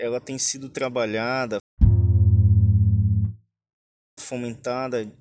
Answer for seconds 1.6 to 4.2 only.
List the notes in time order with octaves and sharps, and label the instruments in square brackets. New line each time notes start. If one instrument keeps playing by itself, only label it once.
[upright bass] F2 G#2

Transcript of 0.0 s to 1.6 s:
ela tem sido trabalhada,